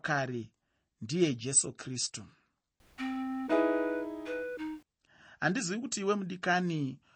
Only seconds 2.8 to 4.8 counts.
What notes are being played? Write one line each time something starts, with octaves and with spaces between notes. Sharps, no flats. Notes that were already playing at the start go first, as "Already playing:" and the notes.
C4
D#4 E4 G#4 B4
B4
D#4